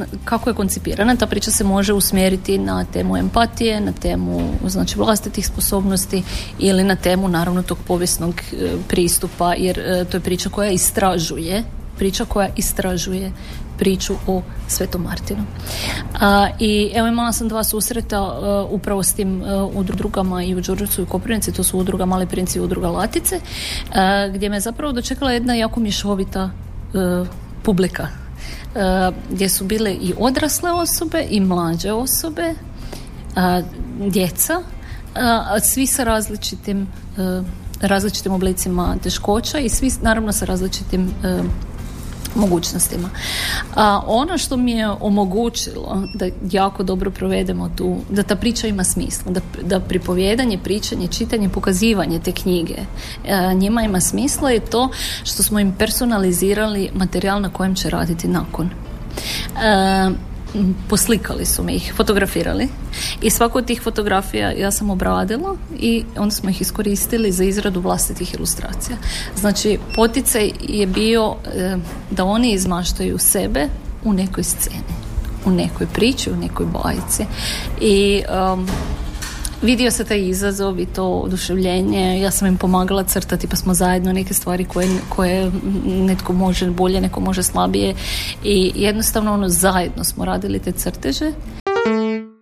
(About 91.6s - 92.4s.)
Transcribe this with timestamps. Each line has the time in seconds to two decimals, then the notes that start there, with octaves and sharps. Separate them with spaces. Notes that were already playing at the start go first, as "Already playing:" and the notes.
91.67 G4
91.76 A#4
91.85 A3